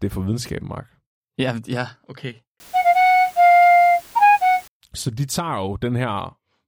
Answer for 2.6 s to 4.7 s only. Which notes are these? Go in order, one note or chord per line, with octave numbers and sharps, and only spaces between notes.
F#5
F5
F#5
F5
A#5
G#5
F#5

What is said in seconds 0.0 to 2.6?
Det er for videnskab, Mark. Ja, ja, okay.